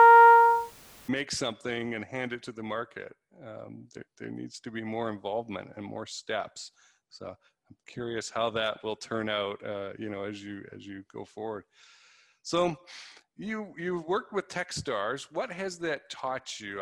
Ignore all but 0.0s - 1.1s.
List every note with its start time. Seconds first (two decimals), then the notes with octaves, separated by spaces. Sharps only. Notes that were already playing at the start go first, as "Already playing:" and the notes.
Already playing: A#4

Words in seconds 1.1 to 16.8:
make something and hand it to the market. Um, there, there, needs to be more involvement and more steps. So i'm curious how that will turn out uh, you know as you as you go forward. So you you've worked with techstars. What has that taught you?